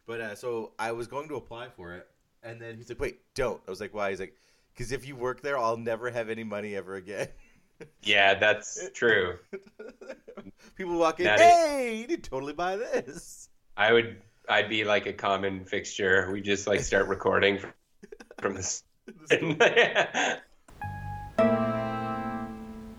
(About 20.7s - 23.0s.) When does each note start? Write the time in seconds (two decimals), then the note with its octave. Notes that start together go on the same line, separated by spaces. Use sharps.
20.81 G1 G#5
21.39 A#2 A3 A#3 C4 E4 E5 D6